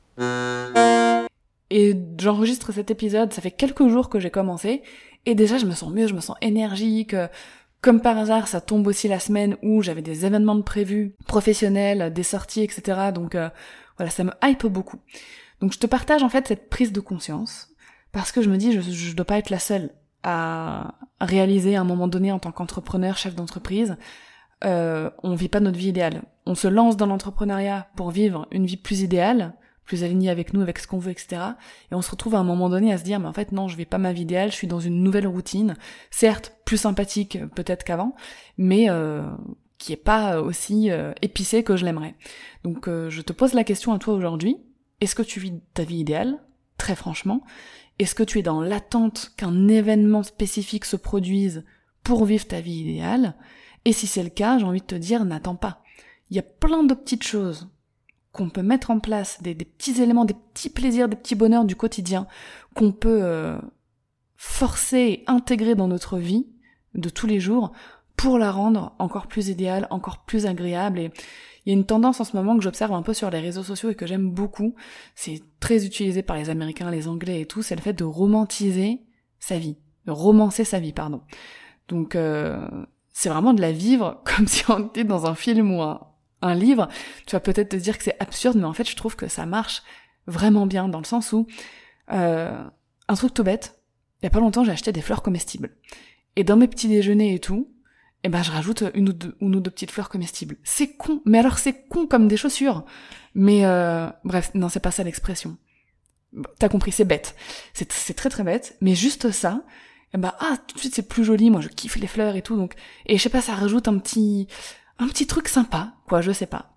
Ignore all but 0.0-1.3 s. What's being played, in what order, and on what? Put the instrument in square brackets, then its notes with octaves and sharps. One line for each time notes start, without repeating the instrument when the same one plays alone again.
[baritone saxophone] B2
[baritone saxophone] A#3 [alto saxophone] F4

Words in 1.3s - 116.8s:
Et j'enregistre cet épisode, ça fait quelques jours que j'ai commencé, et déjà je me sens mieux, je me sens énergique. Comme par hasard, ça tombe aussi la semaine où j'avais des événements de prévus, professionnels, des sorties, etc. Donc euh, voilà, ça me hype beaucoup. Donc je te partage en fait cette prise de conscience, parce que je me dis, je, je dois pas être la seule à réaliser à un moment donné en tant qu'entrepreneur, chef d'entreprise. Euh, on vit pas notre vie idéale. On se lance dans l'entrepreneuriat pour vivre une vie plus idéale, plus alignée avec nous, avec ce qu'on veut, etc. Et on se retrouve à un moment donné à se dire, mais en fait non, je vis pas ma vie idéale, je suis dans une nouvelle routine, certes plus sympathique peut-être qu'avant, mais euh, qui est pas aussi euh, épicée que je l'aimerais. Donc euh, je te pose la question à toi aujourd'hui, est-ce que tu vis ta vie idéale? Très franchement, est-ce que tu es dans l'attente qu'un événement spécifique se produise pour vivre ta vie idéale? Et si c'est le cas, j'ai envie de te dire, n'attends pas. Il y a plein de petites choses qu'on peut mettre en place, des, petits éléments, des petits plaisirs, des petits bonheurs du quotidien qu'on peut euh, forcer et intégrer dans notre vie de tous les jours pour la rendre encore plus idéale, encore plus agréable et il y a une tendance en ce moment que j'observe un peu sur les réseaux sociaux et que j'aime beaucoup, c'est très utilisé par les Américains, les Anglais et tout, c'est le fait de romantiser sa vie, de romancer sa vie, pardon. Donc euh, c'est vraiment de la vivre comme si on était dans un film ou un, livre. Tu vas peut-être te dire que c'est absurde, mais en fait je trouve que ça marche vraiment bien dans le sens où euh, un truc tout bête. Il y a pas longtemps j'ai acheté des fleurs comestibles et dans mes petits déjeuners et tout, eh ben je rajoute une ou deux, une ou deux petites fleurs comestibles. C'est con, mais alors c'est con comme des chaussures. Mais euh, bref, non, c'est pas ça l'expression. T'as compris, c'est bête. C'est, très très bête, mais juste ça, eh ben ah tout de suite c'est plus joli. Moi je kiffe les fleurs et tout, donc et je sais pas, ça rajoute un petit un petit truc sympa, quoi. Je sais pas.